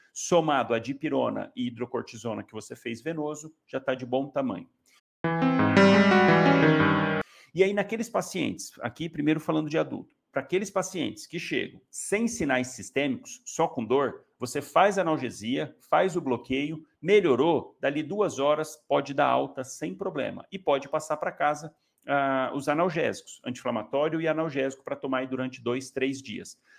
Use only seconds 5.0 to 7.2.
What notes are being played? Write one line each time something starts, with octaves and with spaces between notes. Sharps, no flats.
E3
C4
G#2
G3
G#3
F#4
E3
C#4
D#3
G2